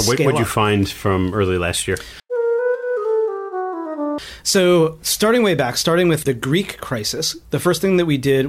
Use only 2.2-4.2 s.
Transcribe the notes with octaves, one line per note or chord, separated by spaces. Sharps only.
B4
A#4
B4
C5
B4
G#4
A4
G4
F#4
E4
D#4
D4